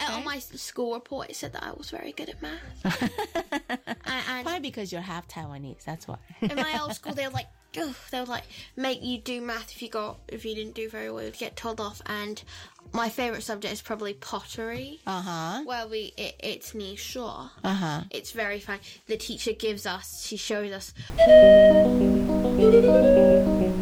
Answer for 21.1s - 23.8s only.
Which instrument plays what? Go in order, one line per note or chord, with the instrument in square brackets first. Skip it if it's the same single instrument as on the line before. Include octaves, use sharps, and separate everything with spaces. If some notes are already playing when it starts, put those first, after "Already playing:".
[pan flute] E5
[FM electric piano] B3 [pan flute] D#5
[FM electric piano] G3
G3
D#4
B3
G3
G3
D#4
B3
[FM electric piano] G3 [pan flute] A4
[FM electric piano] G3 [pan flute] A#4
[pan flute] B4
[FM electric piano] D#4 [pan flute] C5
[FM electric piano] B3 [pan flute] C#5
[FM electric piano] G3
G3
D#4
F#3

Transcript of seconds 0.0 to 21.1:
Uh, on my school report, it said that I was very good at math. and, and Probably because you're half Taiwanese. That's why. in my old school, they were like, they would like make you do math if you got if you didn't do very well, you'd get told off. And my favorite subject is probably pottery. Uh huh. Where we it, it's near shore. Uh huh. It's very fun. The teacher gives us, she shows us